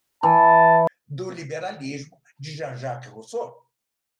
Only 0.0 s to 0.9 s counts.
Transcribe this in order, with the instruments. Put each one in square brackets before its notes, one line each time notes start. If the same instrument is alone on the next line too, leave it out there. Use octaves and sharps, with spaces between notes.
[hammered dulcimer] E3 [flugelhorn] A5